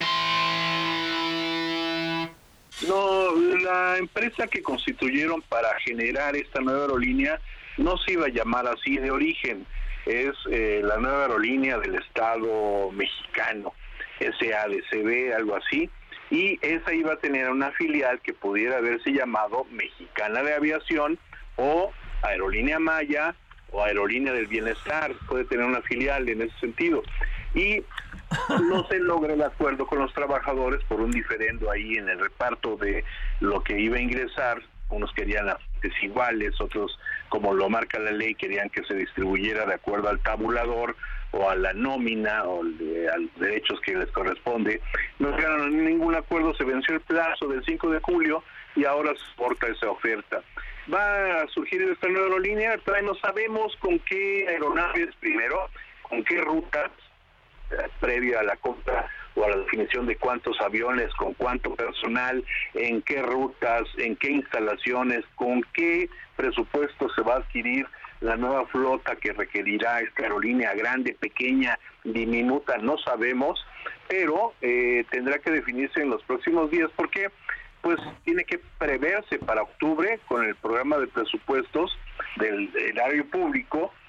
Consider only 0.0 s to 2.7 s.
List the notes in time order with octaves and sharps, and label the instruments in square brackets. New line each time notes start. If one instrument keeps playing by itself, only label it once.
[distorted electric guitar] E3 C6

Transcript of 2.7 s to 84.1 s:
No, la empresa que constituyeron para generar esta nueva aerolínea no se iba a llamar así de origen. Es eh, la nueva aerolínea del Estado mexicano, SADCB, algo así y esa iba a tener una filial que pudiera haberse llamado Mexicana de Aviación o Aerolínea Maya o Aerolínea del Bienestar, puede tener una filial en ese sentido. Y no se logra el acuerdo con los trabajadores por un diferendo ahí en el reparto de lo que iba a ingresar, unos querían iguales, otros como lo marca la ley, querían que se distribuyera de acuerdo al tabulador o a la nómina o a los derechos que les corresponde. No llegaron ningún acuerdo, se venció el plazo del 5 de julio y ahora se porta esa oferta. Va a surgir esta nueva aerolínea, todavía no sabemos con qué aeronaves primero, con qué rutas, eh, previa a la compra o a la definición de cuántos aviones, con cuánto personal, en qué rutas, en qué instalaciones, con qué presupuesto se va a adquirir la nueva flota que requerirá esta aerolínea grande, pequeña, diminuta, no sabemos, pero eh, tendrá que definirse en los próximos días porque pues tiene que preverse para octubre con el programa de presupuestos del erario público